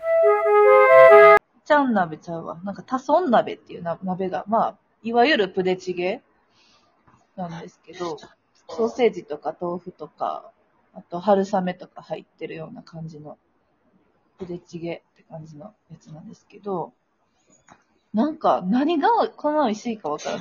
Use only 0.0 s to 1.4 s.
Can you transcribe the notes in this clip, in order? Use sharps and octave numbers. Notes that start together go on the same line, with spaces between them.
E5
G#4
G#4
C5
E5
G#4